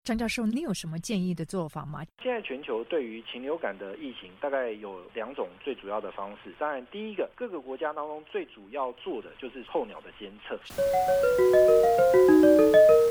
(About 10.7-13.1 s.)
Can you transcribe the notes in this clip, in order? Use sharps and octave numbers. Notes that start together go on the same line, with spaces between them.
C#5
F#5
C#5
B4
F#4
D#5
A#4
F5
C5
F#4
D#4
D5
A4
D#5
A#4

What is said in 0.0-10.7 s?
张教授，你有什么建议的做法吗？现在全球对于禽流感的疫情，大概有两种最主要的方式。当然，第一个，各个国家当中最主要做的就是候鸟的监测。